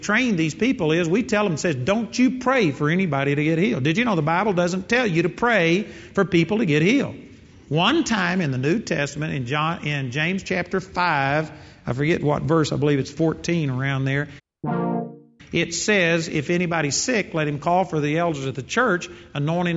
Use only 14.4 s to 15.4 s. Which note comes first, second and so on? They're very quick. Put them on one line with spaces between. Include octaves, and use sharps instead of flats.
D3 A#3 F3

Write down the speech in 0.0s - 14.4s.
trained these people is we tell them, says, don't you pray for anybody to get healed. Did you know the Bible doesn't tell you to pray for people to get healed? One time in the New Testament, in, John, in James chapter 5, I forget what verse, I believe it's 14 around there.